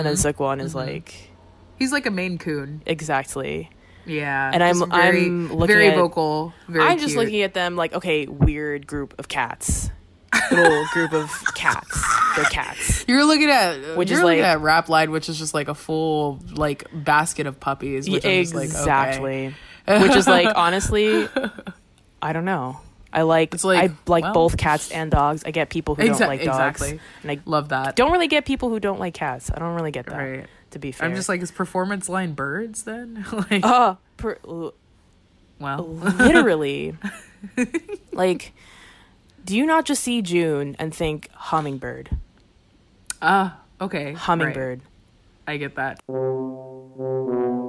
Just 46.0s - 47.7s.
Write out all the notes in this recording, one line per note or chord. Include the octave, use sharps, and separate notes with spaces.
C3
C3
B2